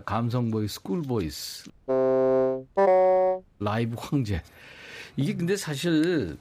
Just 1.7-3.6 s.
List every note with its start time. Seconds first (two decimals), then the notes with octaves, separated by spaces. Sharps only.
1.89 C3
2.77 G3
2.87 F#3